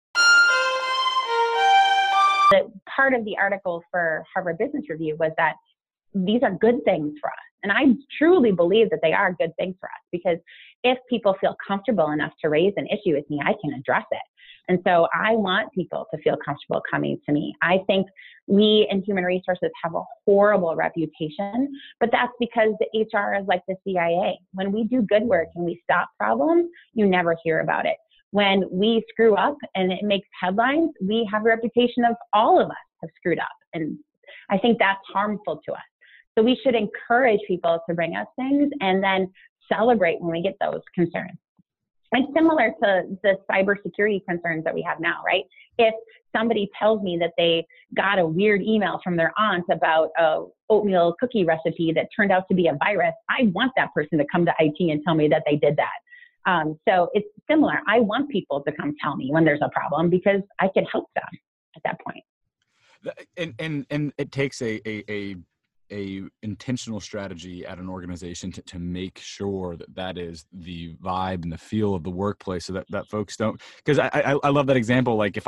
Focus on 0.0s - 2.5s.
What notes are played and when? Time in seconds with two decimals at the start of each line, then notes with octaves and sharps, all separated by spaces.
0.16 F6
0.49 C5
0.82 C6
1.26 A#4
1.56 G5
2.15 D6